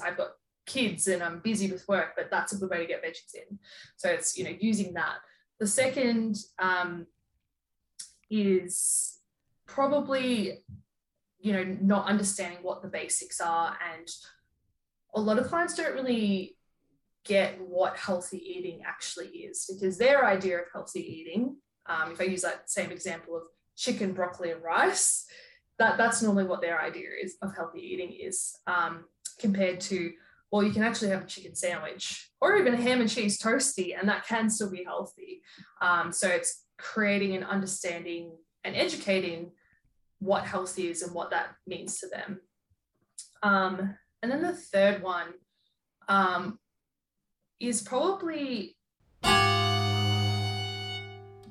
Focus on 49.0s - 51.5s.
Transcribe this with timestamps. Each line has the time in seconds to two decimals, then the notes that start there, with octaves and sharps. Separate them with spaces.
49.24 G#2 F4 G4 F#5 G#5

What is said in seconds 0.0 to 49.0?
i've got kids and i'm busy with work but that's a good way to get veggies in. So it's you know using that the second um, is probably, you know, not understanding what the basics are. And a lot of clients don't really get what healthy eating actually is because their idea of healthy eating, um, if I use that same example of chicken, broccoli, and rice, that, that's normally what their idea is of healthy eating is um, compared to well, you can actually have a chicken sandwich or even a ham and cheese toasty, and that can still be healthy. Um, so it's creating and understanding and educating what health is and what that means to them. Um, and then the third one um, is probably